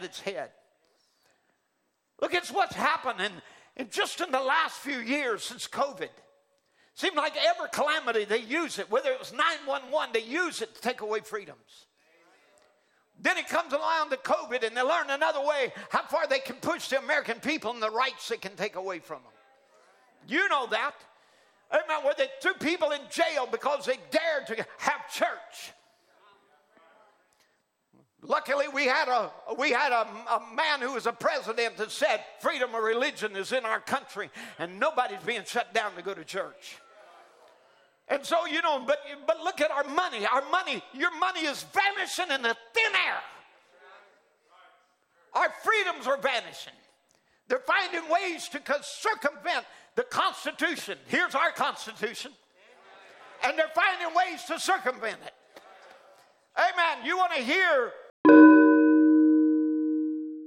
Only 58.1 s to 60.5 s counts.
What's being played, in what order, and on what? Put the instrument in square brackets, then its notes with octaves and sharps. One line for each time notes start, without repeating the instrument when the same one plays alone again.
[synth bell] D#4 A#4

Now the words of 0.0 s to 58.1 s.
its head. Look at what's happening in just in the last few years since COVID. Seemed like every calamity they use it, whether it was 911, they use it to take away freedoms. Then it comes along to COVID and they learn another way how far they can push the American people and the rights they can take away from them. You know that. Amen. Where they threw people in jail because they dared to have church. Luckily, we had a we had a, a, man who was a president that said freedom of religion is in our country, and nobody's being shut down to go to church. And so, you know, but, but look at our money. Our money, your money is vanishing in the thin air. Our freedoms are vanishing. They're finding ways to circumvent the Constitution. Here's our Constitution. And they're finding ways to circumvent it. Amen. You want to hear,